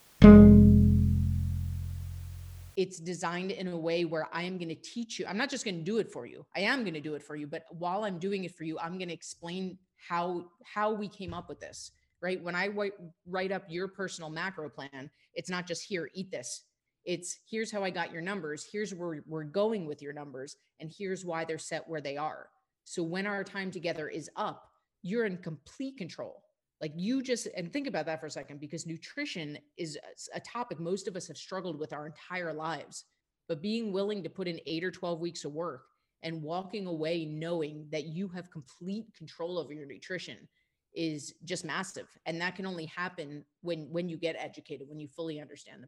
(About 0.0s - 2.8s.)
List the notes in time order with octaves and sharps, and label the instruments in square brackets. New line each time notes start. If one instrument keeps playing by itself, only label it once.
[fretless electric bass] F1 G#3